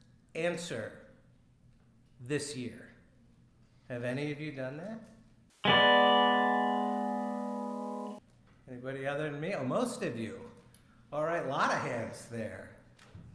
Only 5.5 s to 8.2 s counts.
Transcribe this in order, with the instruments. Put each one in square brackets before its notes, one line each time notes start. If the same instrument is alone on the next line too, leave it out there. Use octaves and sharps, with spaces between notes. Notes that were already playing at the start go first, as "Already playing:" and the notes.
[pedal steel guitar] G#3 B3 D5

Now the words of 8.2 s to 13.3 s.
Anybody other than me? Oh, most of you. All right, a lot of hands there.